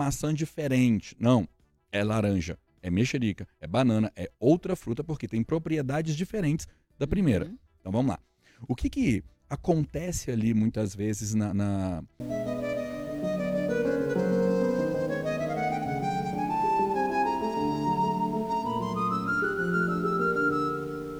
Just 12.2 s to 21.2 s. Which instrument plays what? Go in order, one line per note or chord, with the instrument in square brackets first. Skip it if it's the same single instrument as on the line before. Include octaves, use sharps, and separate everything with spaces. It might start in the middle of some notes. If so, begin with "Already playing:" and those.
Already playing: [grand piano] B2 B3 D4
[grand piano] G#3 [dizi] E5
[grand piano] B3 [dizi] D#5
[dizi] D#5
[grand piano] D4 [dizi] D5
[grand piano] B3 [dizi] D#5
[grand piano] D3
D3
[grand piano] F#3 [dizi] D#5
[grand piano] B3 [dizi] D5
[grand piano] D3 [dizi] D5
[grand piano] A#3 [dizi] B4
[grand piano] C#4 [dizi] C5
[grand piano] C#3 [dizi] C5
[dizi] B4
[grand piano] F#3 [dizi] C5
[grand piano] A#3
C#4
B3
D#3
D#3
[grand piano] G#3 [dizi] C#5
[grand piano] B3 [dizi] D#5
[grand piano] D#3 [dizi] E5
[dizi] F5
[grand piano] A3 [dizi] F#5
[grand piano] D4 [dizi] G5
[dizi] G5
[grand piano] C#3 [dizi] F#5
[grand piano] F#3 [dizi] G5
[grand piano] A3
[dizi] G5
[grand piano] D4 [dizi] G#5
[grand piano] E4 [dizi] A5
[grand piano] G4
G3
[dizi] A5
[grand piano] C4 [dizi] G#5
[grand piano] E4 [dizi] G#5
[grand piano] G4 [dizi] A#5
[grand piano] A3 [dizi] A#5
[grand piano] D3
D3
F#3
A3
D3
A3
[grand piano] C#4 [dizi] A#5
[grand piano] A#2 [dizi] B5
[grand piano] F#3 [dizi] C6
[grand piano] A3 [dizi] D#6
[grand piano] C#4 [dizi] E6
[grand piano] D4 [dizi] F6
[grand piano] G4 [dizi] F#6
[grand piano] F3 [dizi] F#6
[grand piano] A3 [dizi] F6
[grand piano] D4 [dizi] E6
[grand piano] G4 [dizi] E6
[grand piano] A#3 [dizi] F6
[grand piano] D3 [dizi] F6
[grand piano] D3 [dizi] E6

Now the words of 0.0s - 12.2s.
maçã diferente. Não, é laranja é mexerica, é banana, é outra fruta, porque tem propriedades diferentes da primeira. Uhum. Então vamos lá. O que, que acontece ali muitas vezes na, na,